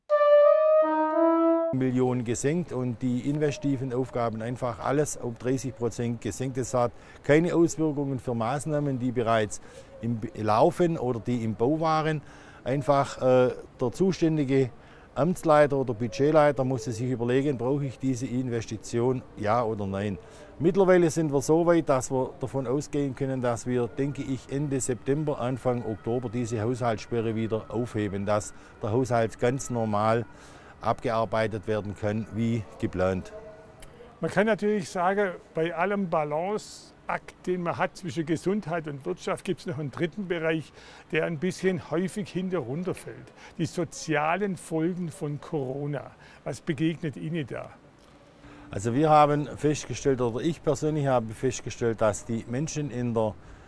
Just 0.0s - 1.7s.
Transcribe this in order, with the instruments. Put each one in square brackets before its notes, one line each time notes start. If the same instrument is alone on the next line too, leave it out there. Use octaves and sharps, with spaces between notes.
[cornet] D5
D#5
D#4
E4